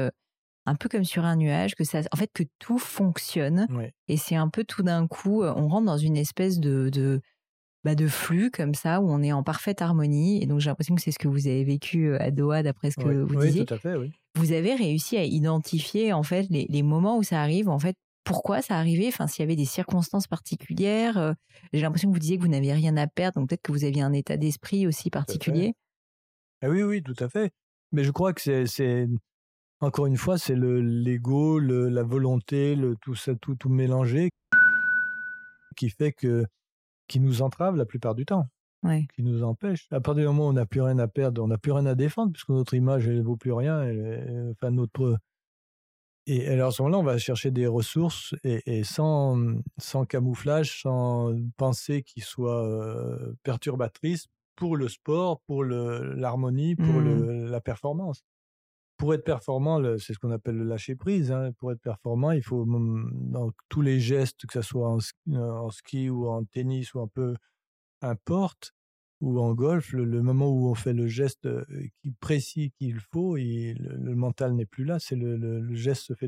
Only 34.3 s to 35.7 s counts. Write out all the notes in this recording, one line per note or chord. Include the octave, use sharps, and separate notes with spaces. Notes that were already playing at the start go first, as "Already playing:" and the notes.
F#6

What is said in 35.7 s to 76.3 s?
qui fait que qui nous entrave la plupart du temps, ouais. qui nous empêche. À partir du moment où on n'a plus rien à perdre, on n'a plus rien à défendre puisque notre image elle vaut plus rien. Elle, enfin notre et alors à ce moment-là, on va chercher des ressources et, et sans, sans camouflage, sans pensée qui soit euh, perturbatrice pour le sport, pour l'harmonie, pour mmh. le, la performance. Pour être performant, c'est ce qu'on appelle le lâcher prise. Hein. Pour être performant, il faut dans tous les gestes, que ce soit en, en ski ou en tennis ou un peu importe, ou en golf, le, moment où on fait le geste euh, qui précis qu'il faut, le, mental n'est plus là, c'est le, le, geste se fait